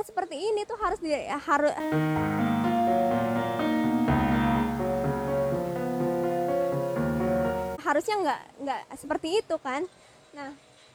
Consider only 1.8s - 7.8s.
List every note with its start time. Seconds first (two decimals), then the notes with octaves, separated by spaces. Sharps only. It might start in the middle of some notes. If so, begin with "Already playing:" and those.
Already playing: D#4
1.92 D#3
2.16 G#2
2.39 A#3
2.64 F4
2.87 F#3
3.11 A#2
3.36 A#3
3.59 D#4
3.84 B2
4.08 C#2
4.32 A#3
4.55 G#4
4.79 F#3
5.04 C#3
5.28 C#4
5.52 F3
5.76 B3
6.00 F3
6.23 F4
6.48 C#4
6.72 C#3
6.96 D#2
7.20 F#3
7.45 A#4